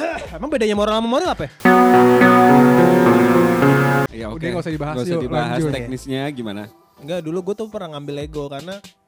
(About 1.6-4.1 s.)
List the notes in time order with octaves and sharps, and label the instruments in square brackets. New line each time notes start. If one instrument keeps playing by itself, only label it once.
[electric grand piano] F#3 [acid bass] B3
[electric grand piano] B2
[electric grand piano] F#3 [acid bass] B3
[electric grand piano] C#3
F3
A#2
F3
C#3